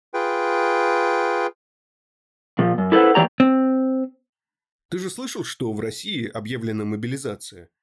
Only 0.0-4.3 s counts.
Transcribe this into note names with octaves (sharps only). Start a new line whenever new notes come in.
F4 G#4 B4 G5
A#2 F3
F#2
E4 A4 B4 C5 F#5
E3 A#3 G4 C#5 D5 A#5
C4